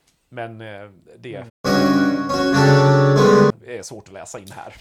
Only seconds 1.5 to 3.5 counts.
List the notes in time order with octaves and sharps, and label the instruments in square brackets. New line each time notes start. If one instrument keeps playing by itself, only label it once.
[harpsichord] G2 C#4 F#4 D#5 F#5
C#4 F#4
C#3 F#3 D4 G4 A4
D3 D#3 G3 G#3 B3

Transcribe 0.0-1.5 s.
men eh, det